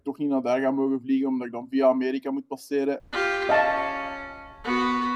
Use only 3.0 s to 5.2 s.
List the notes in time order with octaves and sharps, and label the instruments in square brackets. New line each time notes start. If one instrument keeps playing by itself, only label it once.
[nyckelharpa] F4 G4
[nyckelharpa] C#4 [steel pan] D#5 F5 A5
[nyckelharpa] B3 F#4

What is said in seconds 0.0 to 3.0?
toch niet naar daar ga mogen vliegen, omdat ik dan via Amerika moet passeren.